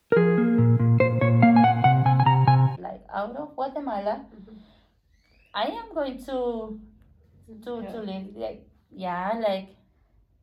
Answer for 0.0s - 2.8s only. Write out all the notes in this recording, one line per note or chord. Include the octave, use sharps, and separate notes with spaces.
A#4
F3 G#4
A#3
A#2
A#2
A#2 C5
A#2 C#5
A#3 F5
G#5
A#2 F#5
C3 F#5
C3 G#5
G#5
C3 A#5
C3 G#5